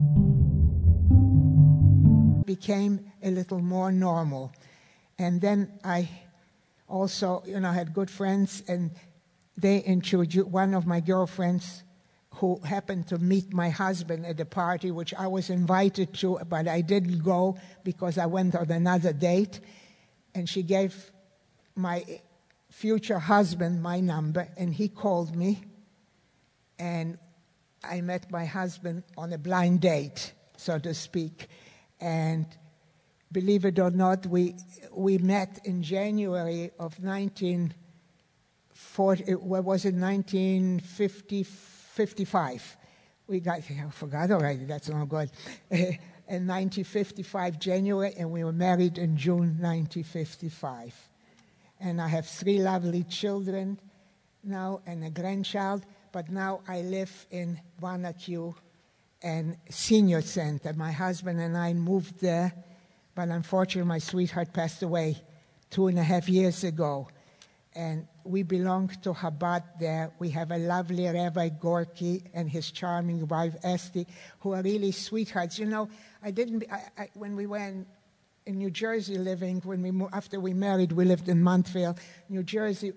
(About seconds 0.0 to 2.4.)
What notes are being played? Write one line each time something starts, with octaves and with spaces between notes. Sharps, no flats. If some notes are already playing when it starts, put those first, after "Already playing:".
Already playing: D3
C3 G3
E2
E2
E2
G2 C4
D3
D3
G2
D3 A3
D3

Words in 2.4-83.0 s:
became a little more normal. And then I also, you know, had good friends, and they introduced one of my girlfriends who happened to meet my husband at a party which I was invited to, but I didn't go because I went on another date. And she gave my future husband my number, and he called me, and I met my husband on a blind date, so to speak. And believe it or not, we, we met in January of 1940, what was it, 1955. We got, I forgot already, that's not good. in 1955, January, and we were married in June 1955 and I have three lovely children now and a grandchild. But now I live in Wanaque, and senior center. My husband and I moved there, but unfortunately, my sweetheart passed away two and a half years ago. And we belong to Chabad there. We have a lovely Rabbi Gorky and his charming wife Esti, who are really sweethearts. You know, I didn't. I, I, when we went in New Jersey living, when we after we married, we lived in Montville, New Jersey.